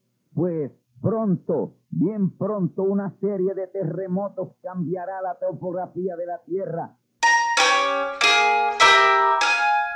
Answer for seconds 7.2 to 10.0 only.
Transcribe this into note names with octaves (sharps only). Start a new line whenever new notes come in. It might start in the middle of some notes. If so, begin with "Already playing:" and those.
A#5
C#4 G4 B4 C#5
A#3 G#4
G4 A#4 E5 B5
F5 G#5